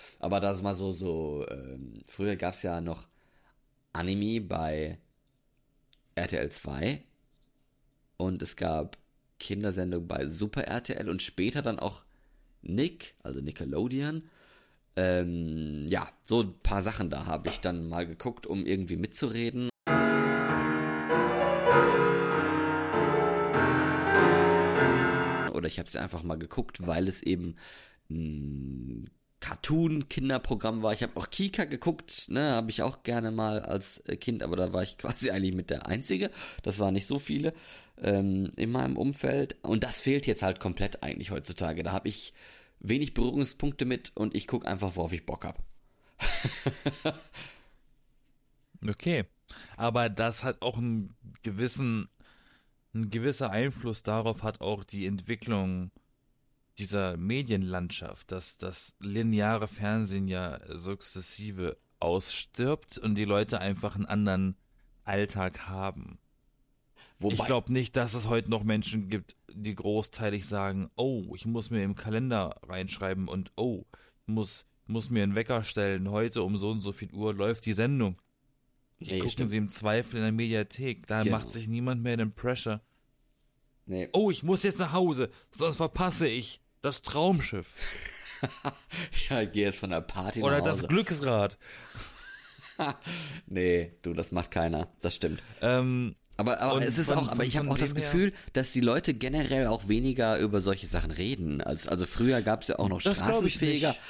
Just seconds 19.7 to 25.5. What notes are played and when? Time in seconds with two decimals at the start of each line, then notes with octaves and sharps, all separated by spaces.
19.87 D#2 C#3 E3
20.49 D#2 D#3
21.09 D2 D3 F3 B4
21.31 D5
21.40 C#5
21.66 B4
21.70 C#2 C#3 F3 A#4
22.31 F#2 D#3
22.92 D2 D3 F3 A4
23.01 G#4
23.10 A4
23.54 F2 C3 D#3
24.07 G4
24.14 F#2 D3 F3 G#4
24.75 C#2 C3 F3 A4